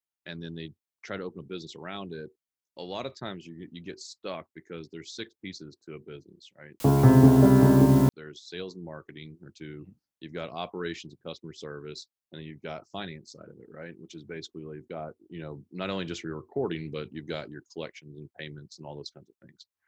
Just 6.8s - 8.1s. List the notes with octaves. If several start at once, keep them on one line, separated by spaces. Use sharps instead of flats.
C#2
C3
C#2
G3
C#2
C#2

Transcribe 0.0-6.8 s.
and then they try to open a business around it. A lot of times you get, you get stuck because there's six pieces to a business right?